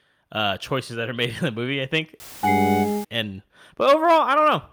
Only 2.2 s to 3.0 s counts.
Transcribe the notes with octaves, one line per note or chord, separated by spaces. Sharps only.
G2 G#3 F#5 G#5 C7